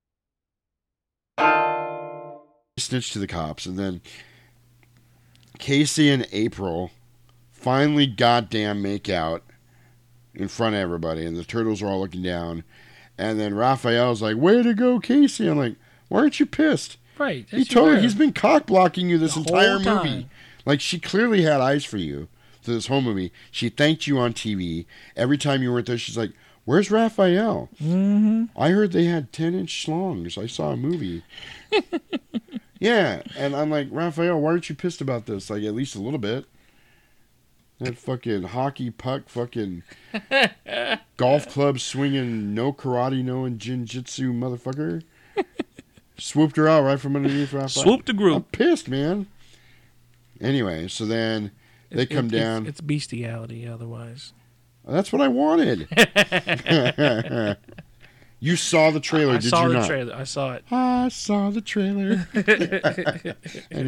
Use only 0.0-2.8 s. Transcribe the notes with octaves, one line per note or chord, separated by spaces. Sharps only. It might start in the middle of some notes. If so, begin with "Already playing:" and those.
D3 D#3 F4 A4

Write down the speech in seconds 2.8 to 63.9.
snitch to the cops, and then Casey and April finally goddamn make out in front of everybody, and the turtles are all looking down. And then Raphael's like, "Way to go, Casey!" I'm like, "Why aren't you pissed?" Right. He were. he's been cock blocking you this The entire movie. Like she clearly had eyes for you through this whole movie. She thanked you on TV every time you weren't there. She's like, "Where's Raphael?" Mm-hmm. I heard they had ten inch schlongs. I saw a movie. yeah, and I'm like, Raphael, why aren't you pissed about this? Like at least a little bit. That fucking hockey puck, fucking golf club swinging, no karate, no jinjitsu motherfucker. Swooped her out right from underneath Raphael. Swooped the group. I'm pissed, man. Anyway, so then they It- come it- down. It's, it's bestiality otherwise. That's what I wanted. you saw the trailer, did you? I did saw you the not? trailer. I saw it. I saw the trailer, and